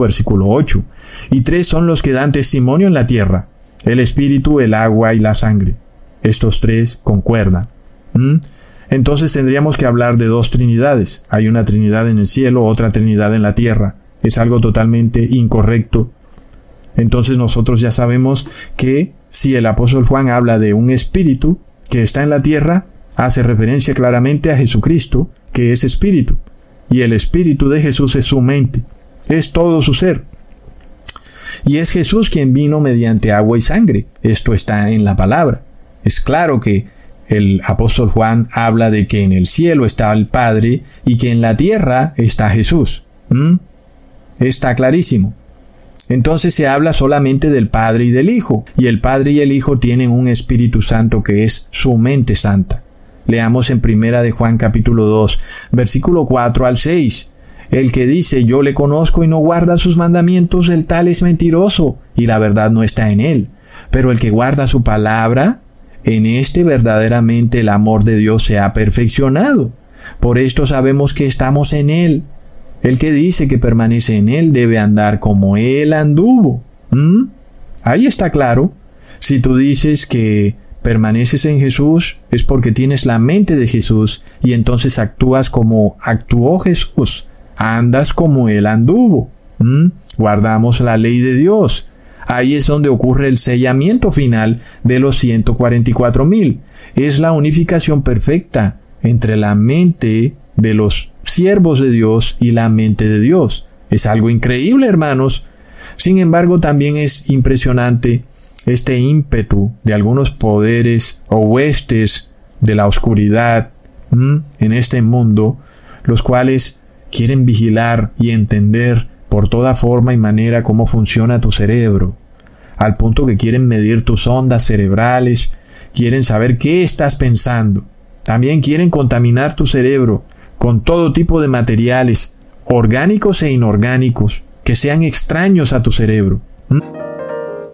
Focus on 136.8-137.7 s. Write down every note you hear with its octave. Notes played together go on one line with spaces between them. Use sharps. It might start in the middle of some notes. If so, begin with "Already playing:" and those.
Already playing: F2 D#3 A#3
D#5
A#4 D5
C5
A#4 D5
G#4